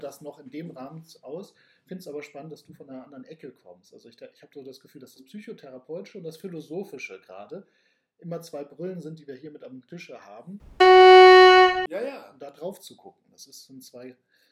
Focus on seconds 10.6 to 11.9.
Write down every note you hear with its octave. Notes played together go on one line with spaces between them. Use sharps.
F#4